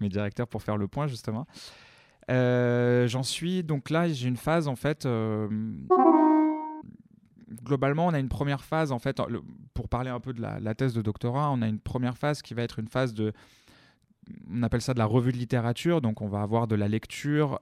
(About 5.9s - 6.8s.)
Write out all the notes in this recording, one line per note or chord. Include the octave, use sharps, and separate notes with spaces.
F#4
C4
E4
D#4